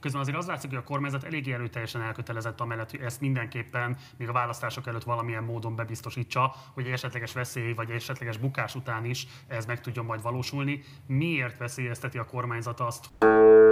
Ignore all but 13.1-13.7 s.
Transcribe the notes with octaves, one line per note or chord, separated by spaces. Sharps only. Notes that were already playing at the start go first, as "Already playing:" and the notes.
A2